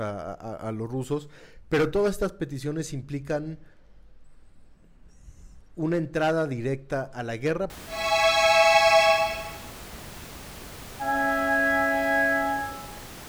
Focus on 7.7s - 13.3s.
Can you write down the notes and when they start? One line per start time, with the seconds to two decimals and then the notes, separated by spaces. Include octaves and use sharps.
7.85 E5 G#5 C#6 E6
11.00 C#4 E5 G#5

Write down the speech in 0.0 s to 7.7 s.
a, a- a los rusos, pero todas estas peticiones implican una entrada directa a la guerra